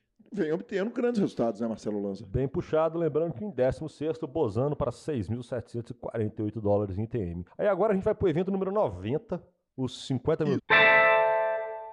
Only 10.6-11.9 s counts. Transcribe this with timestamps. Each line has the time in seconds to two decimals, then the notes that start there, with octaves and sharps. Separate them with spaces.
10.70 A4 C5 D5 E5 F#5 A5